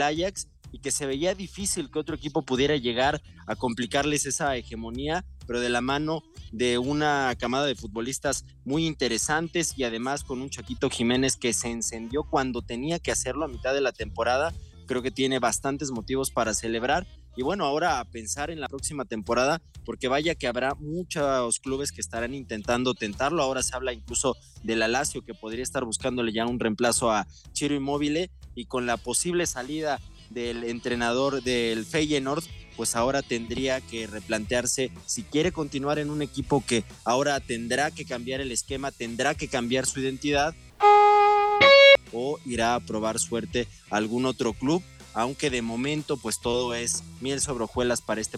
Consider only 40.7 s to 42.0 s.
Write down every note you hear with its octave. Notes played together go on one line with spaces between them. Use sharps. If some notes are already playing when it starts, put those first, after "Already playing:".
G#4
C#5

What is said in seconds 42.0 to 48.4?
o irá a probar suerte a algún otro club, aunque de momento pues todo es miel sobre hojuelas para este